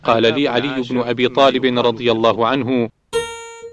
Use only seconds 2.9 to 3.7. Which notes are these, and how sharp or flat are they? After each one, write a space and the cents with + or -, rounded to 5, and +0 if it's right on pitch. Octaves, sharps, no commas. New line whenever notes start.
A#4 -20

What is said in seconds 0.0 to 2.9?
قال لي علي بن أبي طالب رضي الله عنه